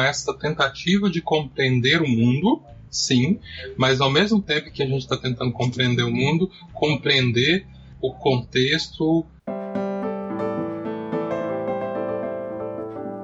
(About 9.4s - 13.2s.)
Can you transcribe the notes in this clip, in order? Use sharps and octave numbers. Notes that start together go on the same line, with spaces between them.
G3 C5 E5
G3
G3 A4 D5
A2
A4 D5
E3
A3
E3 A4 D5
C5 E5
A2
G4 C5
G3 G4 C5
C5 E5
A2 A4 D5
A4 D5
G3 C5 E5
A2
A4 D5
A2 E4 A4
D4 G4
G3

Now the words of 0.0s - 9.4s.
essa tentativa de compreender o mundo, sim, mas ao mesmo tempo que a gente está tentando compreender o mundo, compreender o contexto